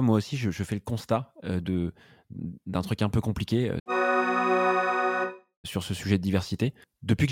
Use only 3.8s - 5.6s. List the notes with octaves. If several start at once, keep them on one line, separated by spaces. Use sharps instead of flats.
F#3 B3 F#4 D#6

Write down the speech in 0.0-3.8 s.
moi aussi, je, fais le constat euh, de d'un truc un peu compliqué